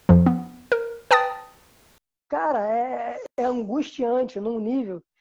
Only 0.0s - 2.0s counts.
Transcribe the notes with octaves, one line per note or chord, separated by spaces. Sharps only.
F2 F3
B3
A#4
B4 G5 A5 D#6 A6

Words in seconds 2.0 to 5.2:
cara, é, é angustiante num nível.